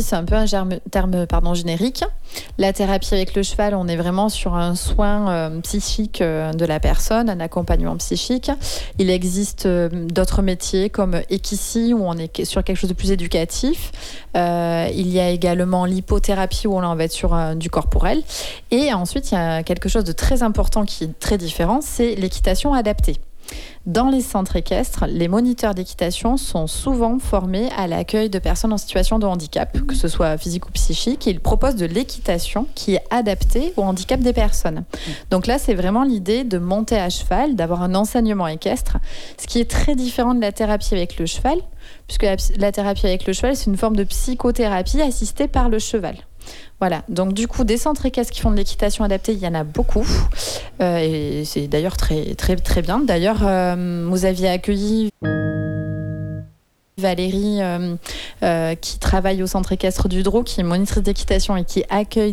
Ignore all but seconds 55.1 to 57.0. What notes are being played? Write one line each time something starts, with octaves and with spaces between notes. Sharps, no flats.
A1 G#2 D#3 D#5 G#6